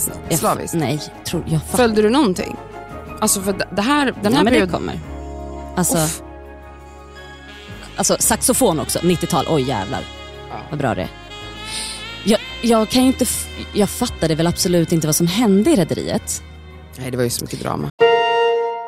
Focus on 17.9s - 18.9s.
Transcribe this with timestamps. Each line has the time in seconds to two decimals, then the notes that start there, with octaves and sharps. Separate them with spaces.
18.00 A#4 F5 A#5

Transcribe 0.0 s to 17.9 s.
slaviskt? Nej, tror, jag fattar. Följde du någonting? Alltså för det- det här, den ja, här men det perioden... kommer. Alltså, Uff. Alltså saxofon också, 90-tal. Oj jävlar Ja. vad bra det är. Jag, jag, kan ju inte, jag fattade väl absolut inte vad som hände i Rederiet. Nej, det var ju så mycket drama.